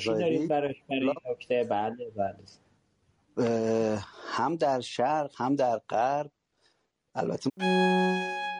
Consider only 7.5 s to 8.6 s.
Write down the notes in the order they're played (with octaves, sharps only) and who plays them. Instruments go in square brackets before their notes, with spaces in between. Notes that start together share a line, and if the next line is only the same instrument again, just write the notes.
[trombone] F#3 [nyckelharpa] G#5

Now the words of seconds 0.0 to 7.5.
چی دارید برای نکته؟ بله بله. هم در شرق هم در غرب. البته